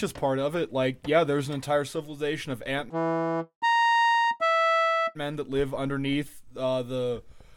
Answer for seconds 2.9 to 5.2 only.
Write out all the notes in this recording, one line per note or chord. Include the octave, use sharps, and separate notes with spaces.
E3
A#5
E5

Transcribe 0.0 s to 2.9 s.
just part of it. Like, yeah, there's an entire civilization of ant